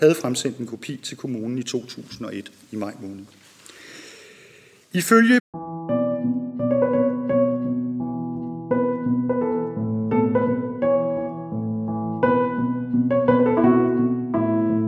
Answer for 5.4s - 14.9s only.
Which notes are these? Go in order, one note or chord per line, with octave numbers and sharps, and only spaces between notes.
E3
B2 D5
B2
B2 D5
C#5
B4
B2 C#5
B2 C#5
B2
E3
E3
B2 B4
B2
B4
E3 A4
A2
B2 A4
B4
B2
E3 C#5
E3
A2
E3
B2 B4
B2
B2
C#5
B2 B4
B4
A4
E4
B2 F#4
B2
A2 E4
A2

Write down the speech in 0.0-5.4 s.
havde fremsendt en kopi til kommunen i 2001 i maj måned. Ifølge